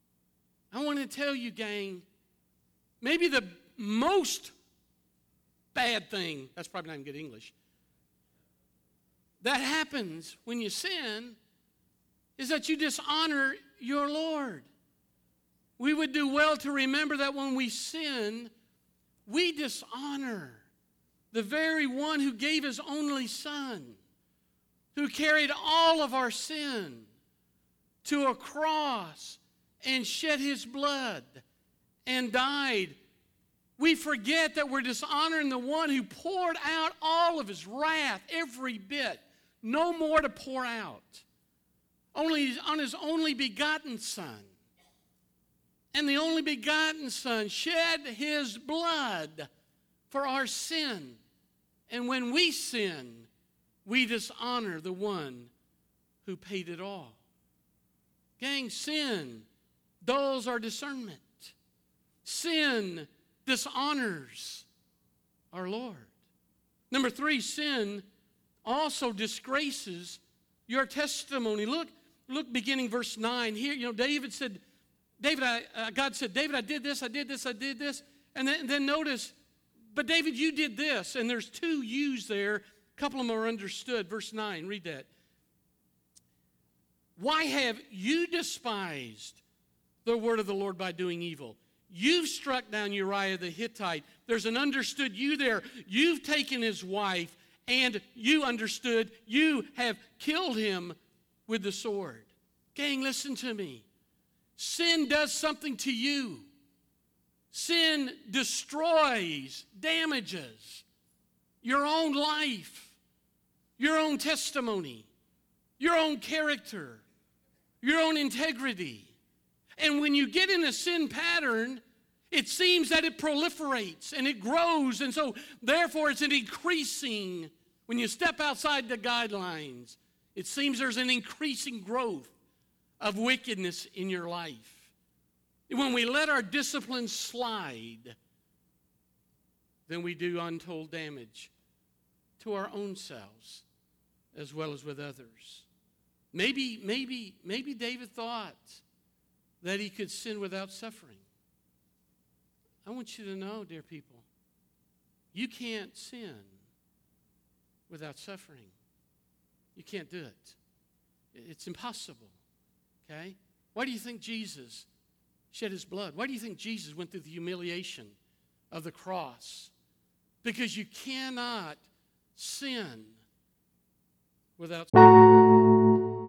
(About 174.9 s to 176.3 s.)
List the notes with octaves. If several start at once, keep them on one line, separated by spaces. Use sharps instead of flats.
A2 A3 F#4 A#5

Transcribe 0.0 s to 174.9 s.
I want to tell you, gang, maybe the most bad thing, that's probably not even good English, that happens when you sin is that you dishonor your Lord. We would do well to remember that when we sin, we dishonor the very one who gave his only son, who carried all of our sin to a cross and shed his blood and died. We forget that we're dishonoring the one who poured out all of his wrath, every bit, no more to pour out, only on his only begotten son. And the only begotten son shed his blood for our sin. And when we sin, we dishonor the one who paid it all. Gang, sin dulls our discernment. Sin dishonors our Lord. Number three, sin also disgraces your testimony. Look, look, beginning verse 9 here. You know, David said, David, I, uh, God said, David, I did this, I did this, I did this. And then, then notice, but David, you did this. And there's two yous there. A couple of them are understood. Verse 9, read that. Why have you despised the word of the Lord by doing evil? You've struck down Uriah the Hittite. There's an understood you there. You've taken his wife, and you understood you have killed him with the sword. Gang, listen to me. Sin does something to you. Sin destroys, damages your own life, your own testimony, your own character, your own integrity. And when you get in a sin pattern, it seems that it proliferates and it grows. And so, therefore, it's an increasing, when you step outside the guidelines, it seems there's an increasing growth of wickedness in your life. When we let our discipline slide, then we do untold damage to our own selves as well as with others. Maybe, maybe, maybe David thought that he could sin without suffering. I want you to know, dear people, you can't sin without suffering. You can't do it. It's impossible. Okay? Why do you think Jesus shed his blood? Why do you think Jesus went through the humiliation of the cross? Because you cannot sin without